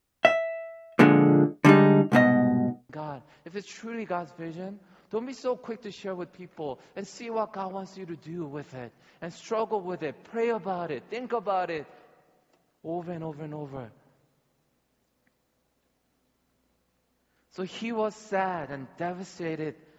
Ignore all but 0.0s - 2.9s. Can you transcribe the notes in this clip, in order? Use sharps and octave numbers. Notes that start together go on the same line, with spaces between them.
E5
A#2 D3 F3 G#3
D3 G3 G#3 D#4
C2 G#2 B2 D#5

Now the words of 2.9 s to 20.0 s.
God, if it's truly God's vision, don't be so quick to share with people and see what God wants you to do with it and struggle with it. Pray about it. Think about it over and over and over. So he was sad and devastated